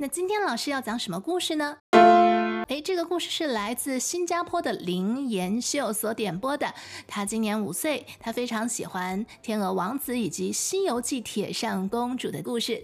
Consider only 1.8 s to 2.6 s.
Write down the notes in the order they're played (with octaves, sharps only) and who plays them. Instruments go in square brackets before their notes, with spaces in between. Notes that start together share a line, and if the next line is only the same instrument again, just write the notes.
[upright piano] A3 F4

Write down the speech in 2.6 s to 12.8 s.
诶，这个故事是来自新加坡的林延秀所点播的。他今年五岁，他非常喜欢《天鹅王子》以及《西游记》铁扇公主的故事。